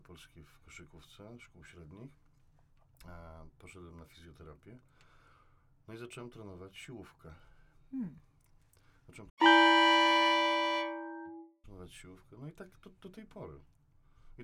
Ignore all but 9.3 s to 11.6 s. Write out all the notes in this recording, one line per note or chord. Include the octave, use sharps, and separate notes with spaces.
E4 D5 G#5 A#5 B5 C#6 G6